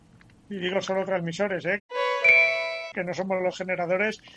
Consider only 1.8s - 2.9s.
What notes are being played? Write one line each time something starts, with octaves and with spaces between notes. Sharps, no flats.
B4 C#5
E5 C#7 D7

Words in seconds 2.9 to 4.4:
que no somos los generadores